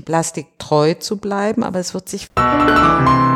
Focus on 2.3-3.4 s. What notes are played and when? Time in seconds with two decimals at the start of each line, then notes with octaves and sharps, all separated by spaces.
2.37 B2 E6
2.52 D4
2.60 E6
2.68 A3 F#6
2.76 E6
2.83 E3 D6
2.98 C3
3.06 C6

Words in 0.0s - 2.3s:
Plastik treu zu bleiben, aber es wird sich